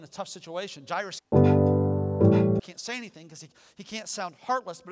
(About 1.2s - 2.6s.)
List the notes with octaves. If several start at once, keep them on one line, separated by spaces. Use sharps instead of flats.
G2 D3 G3 B3
A2 E3 G3